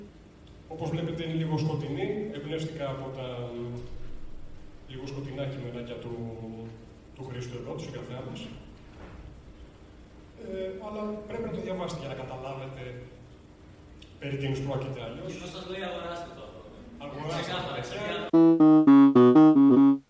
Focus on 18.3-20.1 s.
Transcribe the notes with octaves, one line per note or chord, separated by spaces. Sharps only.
E3
D#3
C#3
B2
D#3
C#3
B2
C#3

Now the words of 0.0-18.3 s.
όπως βλέπετε είναι λίγο σκοτεινή. Εμπνεύστηκα από τα λίγο σκοτεινά κειμενάκια του, του Χρήστου εδώ, του συγγραφέα μας. Ε, αλλά πρέπει να το διαβάσετε για να καταλάβετε περί τίνος πρόκειται αλλιώς. Ποιος σας λέει αγοράστε το. Αγοράστε Ξεκάθαρα, παιδιά, ξεκάθαρα.